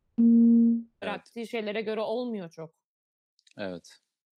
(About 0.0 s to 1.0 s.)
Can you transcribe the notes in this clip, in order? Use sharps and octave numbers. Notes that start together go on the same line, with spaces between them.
A#3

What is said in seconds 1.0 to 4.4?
öğrettiği şeylere göre olmuyor çok. Evet.